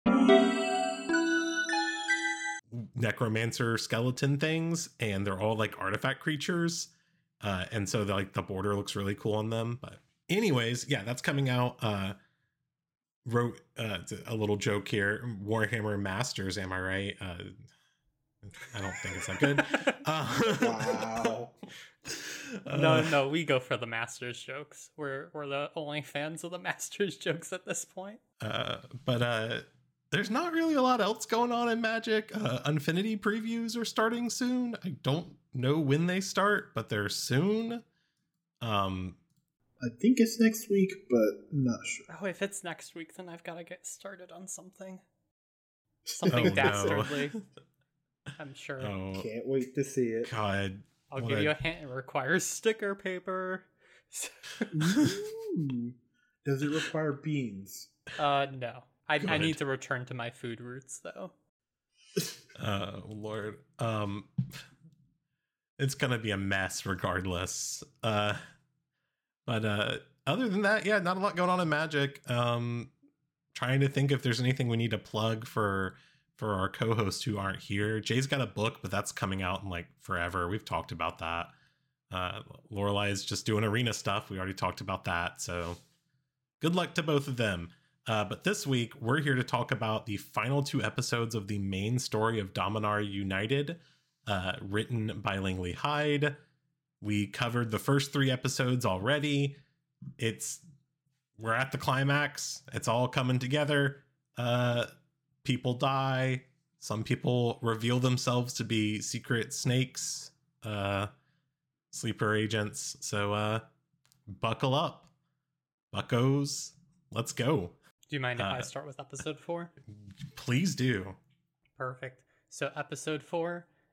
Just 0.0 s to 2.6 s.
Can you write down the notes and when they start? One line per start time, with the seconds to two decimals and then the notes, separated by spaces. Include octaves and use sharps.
0.06 G3 A#3 C4 C#4
0.28 G4 E5 F#5
1.09 E4 F#6
1.69 G#5 A6
2.08 G6 B6